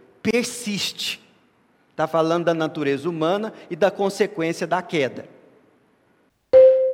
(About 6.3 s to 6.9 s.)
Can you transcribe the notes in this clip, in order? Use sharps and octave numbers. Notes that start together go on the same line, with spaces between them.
C5